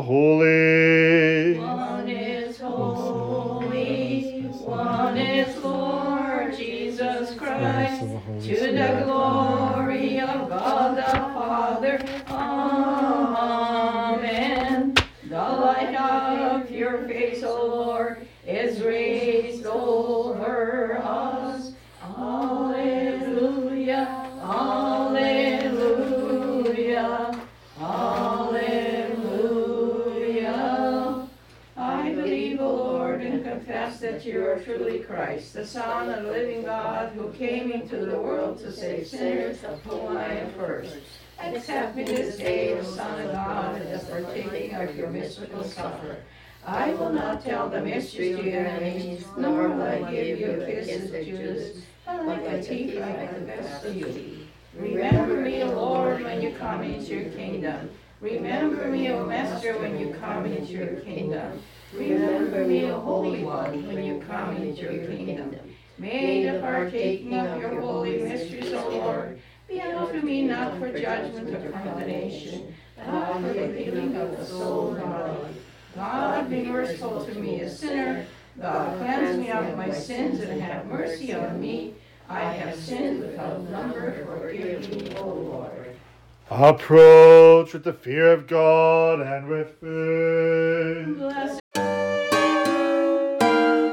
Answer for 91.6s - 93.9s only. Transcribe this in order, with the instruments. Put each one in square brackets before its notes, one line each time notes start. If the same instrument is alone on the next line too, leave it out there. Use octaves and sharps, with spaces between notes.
[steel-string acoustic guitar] G2 [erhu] D5
[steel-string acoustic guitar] D#4 G#4 [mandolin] C#5 G5
[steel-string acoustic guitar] C#4 [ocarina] E4
[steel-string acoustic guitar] A#3 [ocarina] D#4 [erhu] F5 [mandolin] G5 B5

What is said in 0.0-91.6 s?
holy. One is holy, one is Lord Jesus Christ, to the glory of God the Father. Into the world to save sinners, of whom I am first. Accept me this day, O Son of God, as partaking of your mystical supper. I will not tell the mystery to your enemies, nor will I give you a kiss of Judas, but like a thief I confess to you. Remember me, O Lord, when you come into your kingdom. Remember me, O Master, when you come into your kingdom. Remember me, O Holy One, when you come into your kingdom. May the partaking of your holy mysteries, O Lord, be unto me not for judgment or condemnation, but for the healing of the soul and body. God be merciful to me, a sinner. God cleanse me of my sins and have mercy on me. I have sinned without number. Forgive me, O Lord. Approach with the fear of God and with faith. Blessed